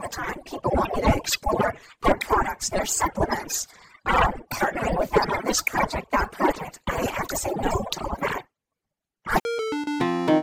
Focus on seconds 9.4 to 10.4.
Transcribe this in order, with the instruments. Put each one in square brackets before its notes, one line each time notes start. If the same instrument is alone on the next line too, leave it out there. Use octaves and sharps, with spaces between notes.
[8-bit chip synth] A#4
A4
D4
D4
[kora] F3 [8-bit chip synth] C4
[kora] D#3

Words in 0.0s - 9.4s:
the time. People want me to explore their products, their supplements, um, partnering with them on this project, that project. I have to say no to all that. I